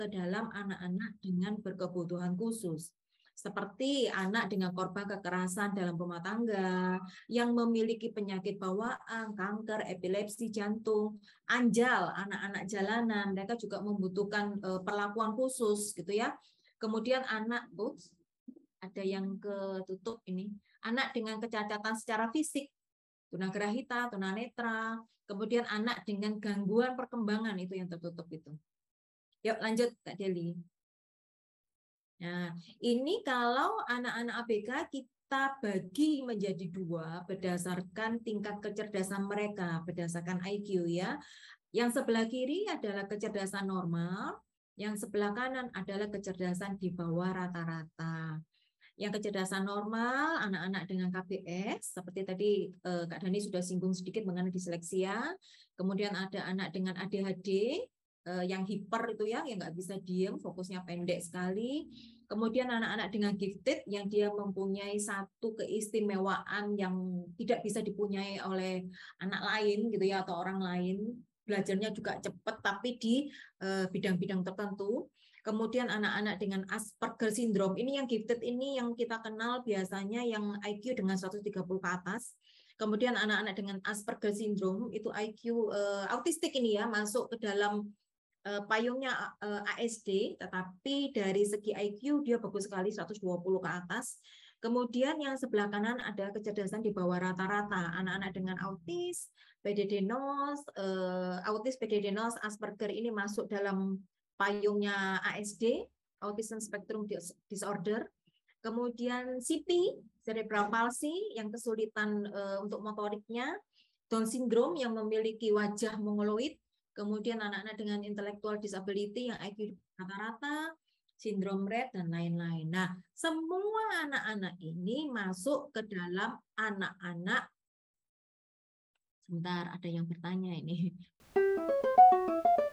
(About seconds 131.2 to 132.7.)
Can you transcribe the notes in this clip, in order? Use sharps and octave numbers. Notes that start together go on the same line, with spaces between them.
G4
E4
C#5
C5
F#5
F#4
E4
F5
D5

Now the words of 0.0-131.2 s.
ke dalam anak-anak dengan berkebutuhan khusus. Seperti anak dengan korban kekerasan dalam rumah tangga, yang memiliki penyakit bawaan, kanker, epilepsi, jantung, anjal, anak-anak jalanan, mereka juga membutuhkan eh, perlakuan khusus gitu ya. Kemudian anak, oops, ada yang ketutup ini, anak dengan kecacatan secara fisik tunagrahita, tunanetra, kemudian anak dengan gangguan perkembangan itu yang tertutup itu. Yuk lanjut Kak Deli. Nah, ini kalau anak-anak ABK kita bagi menjadi dua berdasarkan tingkat kecerdasan mereka, berdasarkan IQ ya. Yang sebelah kiri adalah kecerdasan normal, yang sebelah kanan adalah kecerdasan di bawah rata-rata. Yang kecerdasan normal, anak-anak dengan KBS, seperti tadi eh, Kak Dani sudah singgung sedikit mengenai disleksia. Kemudian ada anak dengan ADHD, eh, yang hiper itu ya, yang nggak bisa diem, fokusnya pendek sekali. Kemudian anak-anak dengan gifted, yang dia mempunyai satu keistimewaan yang tidak bisa dipunyai oleh anak lain gitu ya, atau orang lain. Belajarnya juga cepat, tapi di eh, bidang-bidang tertentu. Kemudian anak-anak dengan Asperger syndrome, ini yang gifted ini yang kita kenal biasanya yang IQ dengan 130 ke atas. Kemudian anak-anak dengan Asperger syndrome itu IQ uh, eh, autistik ini ya masuk ke dalam uh, payungnya uh, eh, ASD, tetapi dari segi IQ dia bagus sekali 120 ke atas. Kemudian yang sebelah kanan ada kecerdasan di bawah rata-rata. Anak-anak dengan autis, PDD-NOS, uh, autis, PDD-NOS, Asperger ini masuk dalam payungnya ASD, Autism Spectrum Disorder, kemudian CP, cerebral palsy yang kesulitan uh, untuk motoriknya, Down syndrome yang memiliki wajah mongoloid, kemudian anak-anak dengan intellectual disability yang IQ rata-rata, sindrom Rett dan lain-lain. Nah, semua anak-anak ini masuk ke dalam anak-anak. Sebentar, ada yang bertanya ini